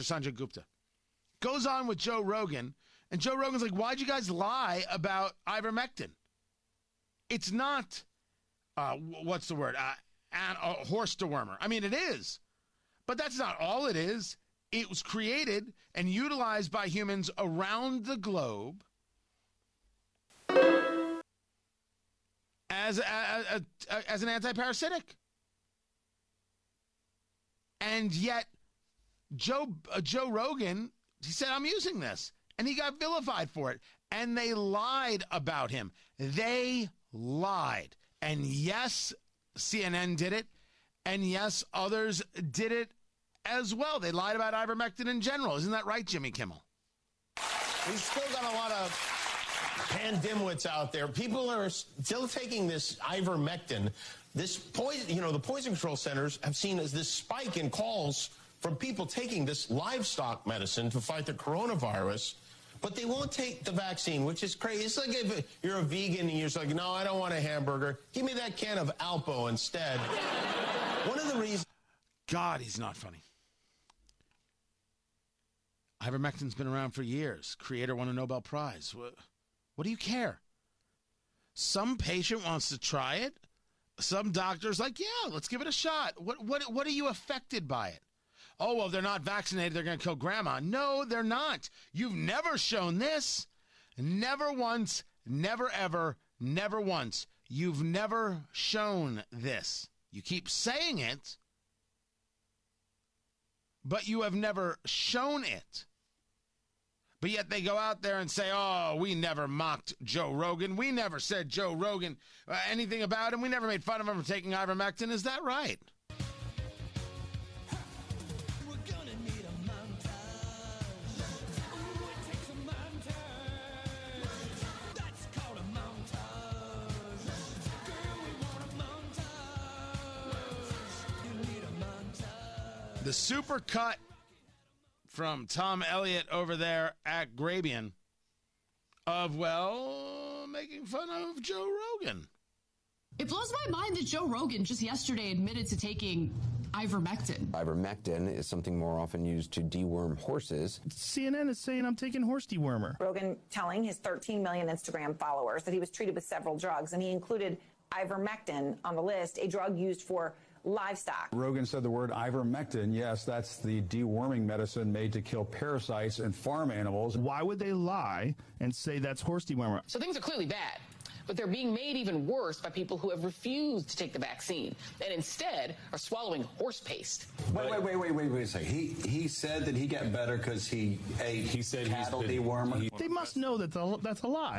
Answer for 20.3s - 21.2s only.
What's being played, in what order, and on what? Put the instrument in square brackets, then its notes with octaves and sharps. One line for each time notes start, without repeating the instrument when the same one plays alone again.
[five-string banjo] F#4
C5
E4